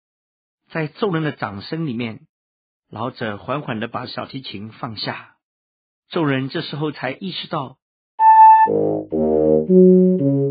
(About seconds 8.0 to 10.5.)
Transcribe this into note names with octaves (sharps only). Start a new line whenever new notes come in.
A5
G#1
D#2
F#3
C#3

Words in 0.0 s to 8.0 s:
在众人的掌声里面，老者缓缓地把小提琴放下。众人这时候才意识到，